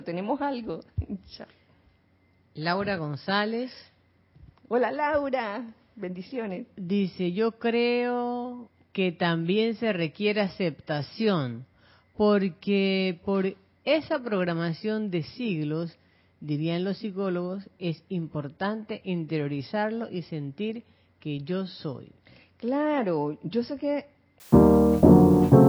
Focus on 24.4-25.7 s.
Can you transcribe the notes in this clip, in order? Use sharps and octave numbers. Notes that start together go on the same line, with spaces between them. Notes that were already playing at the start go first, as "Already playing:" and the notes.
D#2 D#3 G3 A#3
F#1 F2 D3 F#3 A#3
C#3 F#3 A3 C4